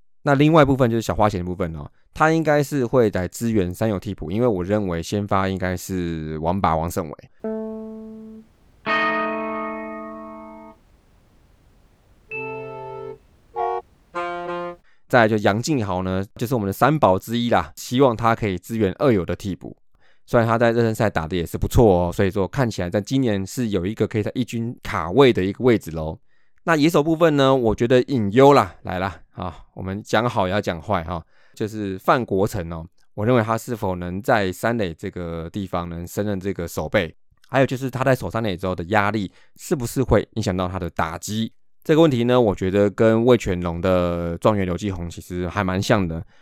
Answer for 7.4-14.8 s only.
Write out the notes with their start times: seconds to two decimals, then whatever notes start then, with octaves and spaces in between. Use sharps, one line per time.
7.44 A3
8.87 A3 D#4 D#5
12.31 C3 A4 E7
13.56 F#4 A#4 F5 F#5 G#5
14.14 F3
14.47 F3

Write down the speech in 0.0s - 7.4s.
那另外一部分就是小花钱的部分哦，他应该是会来支援三友替补，因为我认为先发应该是王把王胜伟，